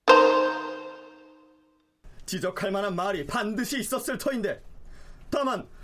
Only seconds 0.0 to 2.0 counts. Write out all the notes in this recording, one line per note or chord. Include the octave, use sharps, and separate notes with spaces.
D#3 C5 A#5